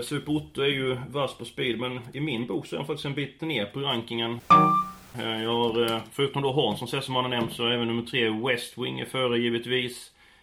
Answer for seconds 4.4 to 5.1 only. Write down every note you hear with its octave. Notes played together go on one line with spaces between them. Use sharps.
D#3 F#3 D6